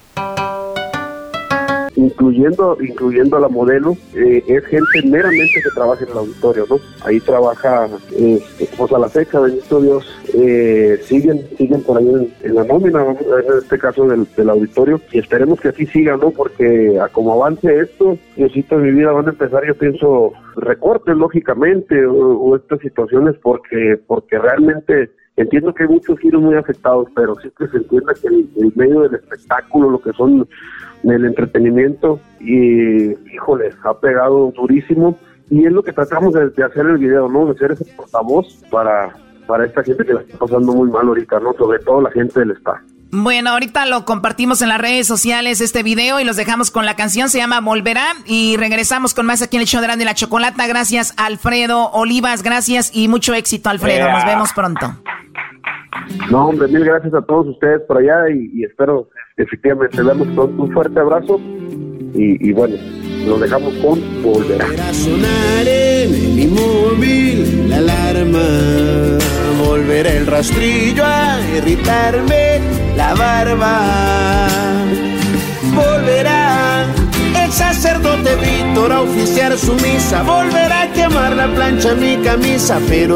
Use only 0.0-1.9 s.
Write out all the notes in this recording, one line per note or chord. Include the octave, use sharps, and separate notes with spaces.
G3
G3
F#5
D4
E5
C#4
C#4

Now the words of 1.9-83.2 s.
incluyendo incluyendo a la modelo, eh, es gente meramente que trabaja en el auditorio, ¿no? Ahí trabaja, este, pues a la fecha, bendito Dios, eh, siguen siguen por ahí en, la nómina, en este caso del, del, auditorio, y esperemos que así siga, ¿no? Porque a como avance esto, Diosito de mi vida van a empezar, yo pienso, recortes, lógicamente, o, estas situaciones, porque, porque realmente entiendo que hay muchos giros muy afectados, pero que se entienda que el, medio del espectáculo, lo que son el entretenimiento, y híjole, ha pegado durísimo. Y es lo que tratamos de, de hacer el video, ¿no? De ser ese portavoz para, para esta gente que la está pasando muy mal ahorita, ¿no? Sobre todo la gente del staff. Bueno, ahorita lo compartimos en las redes sociales este video y los dejamos con la canción, se llama Volverá y regresamos con más aquí en el show de la Chocolata. Gracias Alfredo Olivas, gracias y mucho éxito Alfredo, nos vemos pronto. No, hombre, mil gracias a todos ustedes por allá y, espero efectivamente con un fuerte abrazo y, y bueno, nos dejamos con Volverá. a sonar en el inmóvil la alarma, volverá el rastrillo a irritarme la barba. Volverá el sacerdote Víctor a oficiar su misa, volverá a quemar la plancha mi camisa, pero